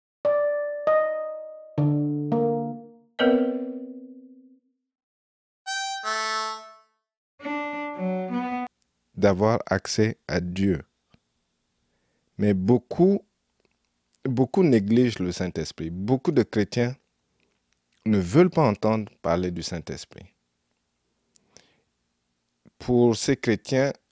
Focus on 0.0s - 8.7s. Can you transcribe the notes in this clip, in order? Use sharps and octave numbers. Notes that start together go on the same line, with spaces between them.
D5
D#5
D3
A#3
B3 C4 A#4 B4 C#5 D#5
G5
A3
D4
F#3
B3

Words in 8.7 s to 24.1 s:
d'avoir accès à Dieu. Mais beaucoup, négligent le Saint-Esprit. Beaucoup de chrétiens ne veulent pas entendre parler du Saint-Esprit. Pour ces chrétiens,